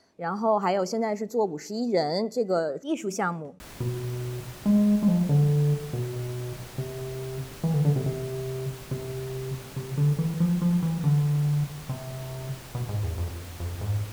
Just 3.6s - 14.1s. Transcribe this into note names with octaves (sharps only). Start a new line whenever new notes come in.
B2
G#3
G#3
F3
D3
B2
C3
E3
D3
D3
C3
C3
C3
C3
D3
E3
F3
F3
E3
D3
C3
B2
G#2
E2
F2
F2
G#2